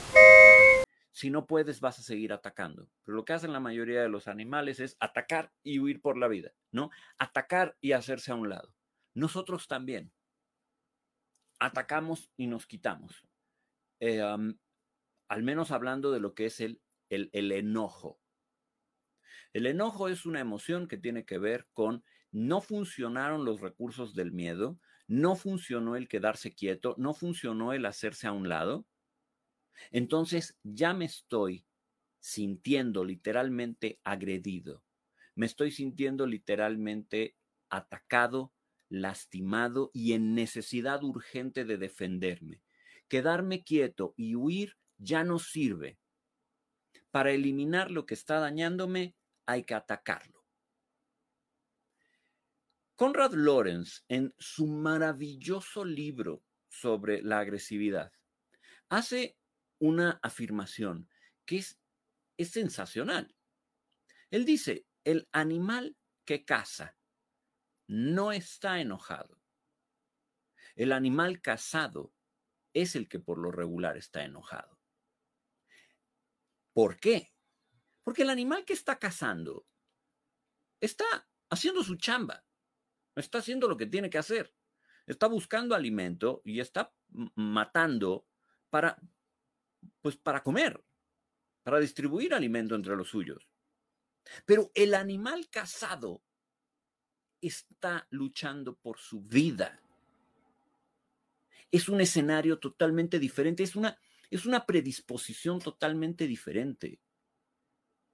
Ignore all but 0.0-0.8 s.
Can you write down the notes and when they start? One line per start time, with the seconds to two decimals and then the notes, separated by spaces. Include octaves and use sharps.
0.16 C5 D#5 C#7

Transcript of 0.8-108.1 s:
Si no puedes, vas a seguir atacando. Pero lo que hacen la mayoría de los animales es atacar y huir por la vida, ¿no? Atacar y hacerse a un lado. Nosotros también atacamos y nos quitamos. Eh, al menos hablando de lo que es el, el, el enojo. El enojo es una emoción que tiene que ver con no funcionaron los recursos del miedo, no funcionó el quedarse quieto, no funcionó el hacerse a un lado. Entonces ya me estoy sintiendo literalmente agredido, me estoy sintiendo literalmente atacado, lastimado y en necesidad urgente de defenderme. Quedarme quieto y huir ya no sirve. Para eliminar lo que está dañándome hay que atacarlo. Conrad Lorenz, en su maravilloso libro sobre la agresividad, hace una afirmación que es, es sensacional. Él dice, el animal que caza no está enojado. El animal cazado es el que por lo regular está enojado. ¿Por qué? Porque el animal que está cazando está haciendo su chamba, está haciendo lo que tiene que hacer. está buscando alimento y está matando para, pues para comer, para distribuir alimento entre los suyos. Pero el animal cazado está luchando por su vida. Es un escenario totalmente diferente, es una, es una predisposición totalmente diferente.